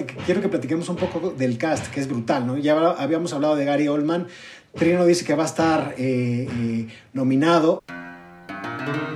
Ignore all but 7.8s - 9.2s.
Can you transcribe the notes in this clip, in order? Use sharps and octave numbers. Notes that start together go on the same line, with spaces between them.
F2
G2
A#2
C3
D3
D#3